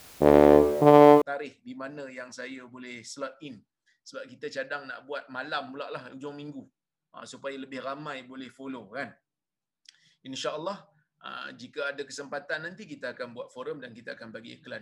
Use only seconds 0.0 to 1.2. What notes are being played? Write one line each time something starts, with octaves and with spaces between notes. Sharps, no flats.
D2
D3